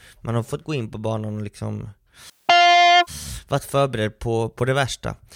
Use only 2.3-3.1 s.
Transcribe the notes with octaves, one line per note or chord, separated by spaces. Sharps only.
F4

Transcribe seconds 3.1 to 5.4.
varit förberedd på, på det värsta.